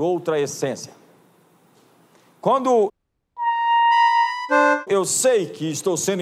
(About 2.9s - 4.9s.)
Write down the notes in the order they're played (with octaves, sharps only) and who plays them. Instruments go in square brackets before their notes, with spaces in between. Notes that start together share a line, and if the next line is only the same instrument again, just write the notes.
[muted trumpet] A#5
[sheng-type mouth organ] B5
D4 C5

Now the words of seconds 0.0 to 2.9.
outra essência. Quando